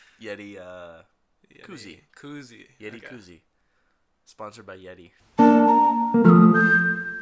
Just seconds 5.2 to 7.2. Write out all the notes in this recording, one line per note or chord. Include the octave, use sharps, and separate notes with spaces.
A#3 D4 A5
A#5
A#3
F3 A3 D#6 F6
G6